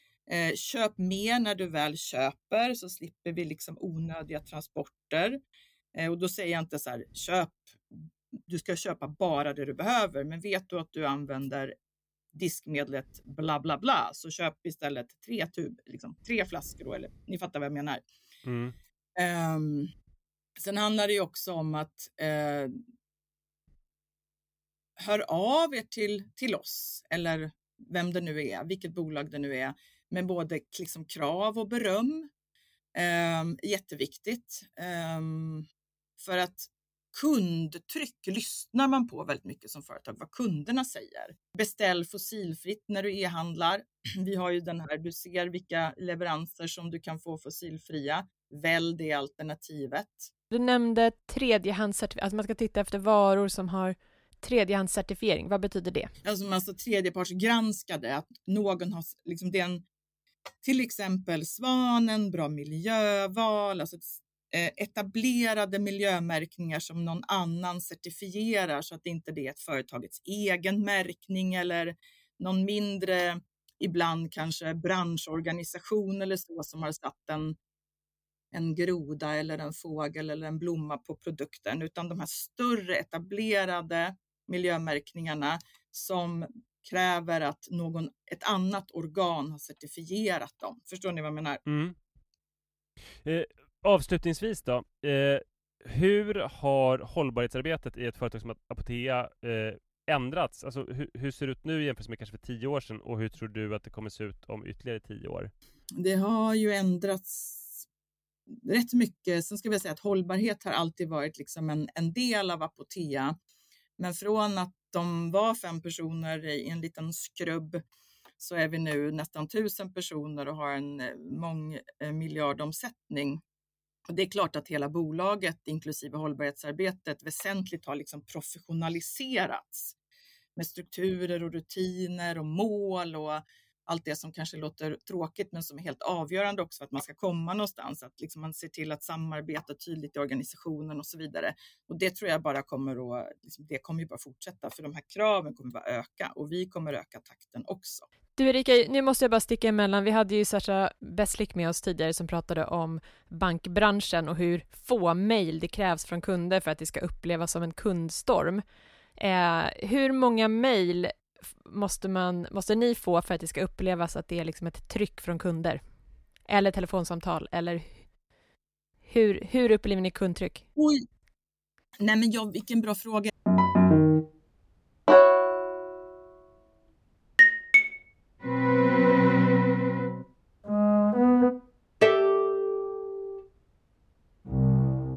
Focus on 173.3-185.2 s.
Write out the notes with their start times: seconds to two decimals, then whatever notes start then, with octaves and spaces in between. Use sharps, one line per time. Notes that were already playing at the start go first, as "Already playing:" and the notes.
173.46 F#2
173.58 B5
173.75 F#2
173.91 D#3
175.08 E4 F#4 C#5
177.39 A#6
177.74 C#7
178.43 B2 F#3 C4 B4
180.68 G#3
181.17 B3
182.01 G4 A4 E5
184.46 C2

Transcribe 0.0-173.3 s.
Eh, köp mer när du väl köper så slipper vi liksom onödiga transporter. Eh, och då säger jag inte så här, köp, du ska köpa bara det du behöver, men vet du att du använder diskmedlet bla bla bla så köp istället tre, tub, liksom, tre flaskor, då, eller ni fattar vad jag menar. Mm. Ehm, sen handlar det ju också om att eh, hör av er till, till oss eller vem det nu är, vilket bolag det nu är, med både liksom krav och beröm. Ehm, jätteviktigt. Ehm, för att kundtryck lyssnar man på väldigt mycket som företag, vad kunderna säger. Beställ fossilfritt när du e-handlar. Vi har ju den här, du ser vilka leveranser som du kan få fossilfria. Välj det alternativet. Du nämnde tredjehandscertifiering, alltså man ska titta efter varor som har tredjehandscertifiering. Vad betyder det? Alltså, alltså tredjepartsgranskade, att någon har, liksom det är en, till exempel Svanen, bra miljöval, alltså eh, etablerade miljömärkningar som någon annan certifierar så att det inte det är ett företagets egen märkning eller någon mindre, ibland kanske branschorganisation eller så som har satt en, en groda eller en fågel eller en blomma på produkten, utan de här större etablerade miljömärkningarna som kräver att någon, ett annat organ har certifierat dem. Förstår ni vad jag menar? Mm. Eh, avslutningsvis då. Eh, hur har hållbarhetsarbetet i ett företag som Apotea eh, ändrats? Alltså hur, hur ser det ut nu jämfört med kanske för tio år sedan och hur tror du att det kommer se ut om ytterligare tio år? Det har ju ändrats rätt mycket. Sen ska vi säga att hållbarhet har alltid varit liksom en, en del av Apotea. Men från att de var fem personer i en liten skrubb så är vi nu nästan tusen personer och har en eh, mångmiljardomsättning. Eh, och det är klart att hela bolaget, inklusive hållbarhetsarbetet, väsentligt har liksom professionaliserats med strukturer och rutiner och mål och allt det som kanske låter tråkigt men som är helt avgörande också för att man ska komma någonstans. Att liksom man ser till att samarbeta tydligt i organisationen och så vidare. Och det tror jag bara kommer att, liksom, det kommer ju bara fortsätta för de här kraven kommer bara öka och vi kommer öka takten också. Du Erika, nu måste jag bara sticka emellan. Vi hade ju Sasha Beslik med oss tidigare som pratade om bankbranschen och hur få mejl det krävs från kunder för att det ska upplevas som en kundstorm. Eh, hur många mejl måste, man, måste ni få för att det ska upplevas att det är liksom ett tryck från kunder? Eller telefonsamtal? Eller hur, hur upplever ni kundtryck? Oj. Nej, men jag, vilken bra fråga.